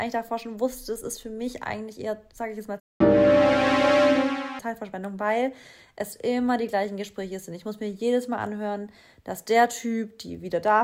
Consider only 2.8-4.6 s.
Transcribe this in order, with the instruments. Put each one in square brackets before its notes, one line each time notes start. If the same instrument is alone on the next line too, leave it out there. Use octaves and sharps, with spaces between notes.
[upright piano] C2 G#2 A#4 [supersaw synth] C4 C#4 [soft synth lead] D5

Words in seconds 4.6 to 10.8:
Zeitverschwendung, weil es immer die gleichen Gespräche sind. Ich muss mir jedes Mal anhören, dass der Typ die wieder da